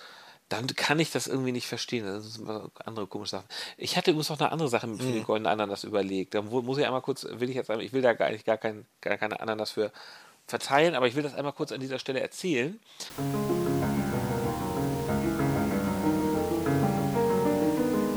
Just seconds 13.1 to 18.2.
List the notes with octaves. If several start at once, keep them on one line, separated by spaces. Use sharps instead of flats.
C#3
G#3
F3
C#3
C#2
G3
B2
A#3
D#2
F#3
C#3
A#3
C#2
E3
C#3
C#2
G2
F#3
D#3
A#3
F2
E3
C#3
G3
C#3
A#3
F#3
D4
D#3
B3
G#3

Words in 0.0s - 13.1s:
dann kann ich das irgendwie nicht verstehen. Das sind andere komische Sachen. Ich hatte übrigens noch eine andere Sache für den goldenen Ananas überlegt. Da muss ich einmal kurz, will ich jetzt einmal, ich will da gar nicht gar, kein, gar keine Ananas für verteilen, aber ich will das einmal kurz an dieser Stelle erzählen.